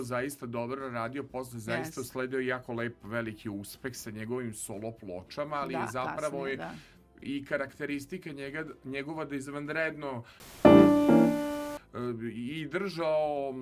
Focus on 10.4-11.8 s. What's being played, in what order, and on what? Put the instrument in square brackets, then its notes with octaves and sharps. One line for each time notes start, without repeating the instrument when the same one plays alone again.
[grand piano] A1 A2 E3 G3 [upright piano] D4
[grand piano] E3 A#3 C#4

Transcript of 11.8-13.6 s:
e, i držao